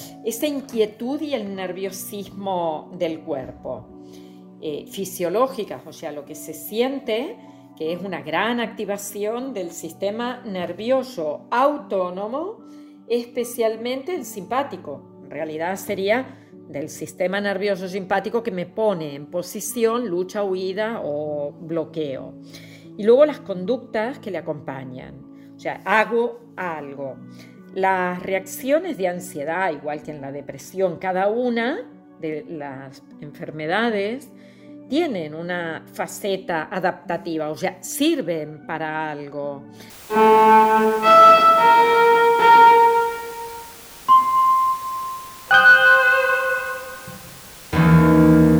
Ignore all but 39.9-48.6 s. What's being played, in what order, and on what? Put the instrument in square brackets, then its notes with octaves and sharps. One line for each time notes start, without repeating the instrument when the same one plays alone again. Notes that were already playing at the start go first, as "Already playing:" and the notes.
[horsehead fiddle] A3
E5
A#4
A#4
[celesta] C6
[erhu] C5 [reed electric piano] G5 D#6 G6 [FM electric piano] F#6
[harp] D#2 D#3 E3 C#4